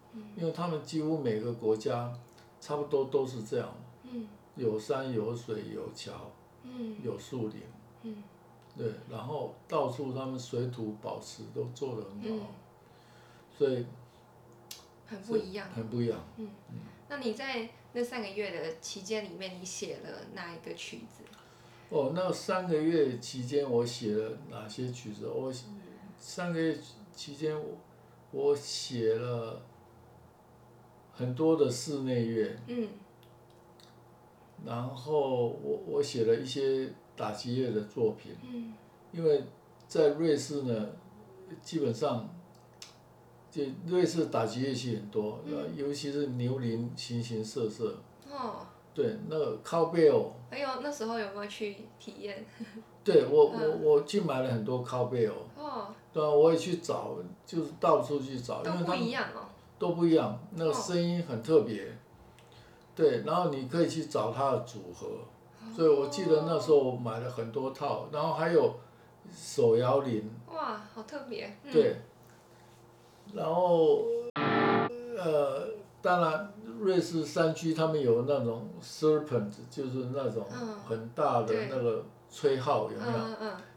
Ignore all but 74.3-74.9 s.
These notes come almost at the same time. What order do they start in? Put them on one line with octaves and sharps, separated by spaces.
D3 A#2 G3